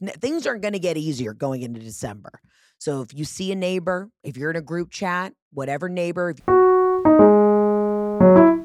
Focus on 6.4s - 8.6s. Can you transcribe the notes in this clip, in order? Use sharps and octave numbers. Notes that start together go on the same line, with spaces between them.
F#4
D#4
G#3
F#3
E4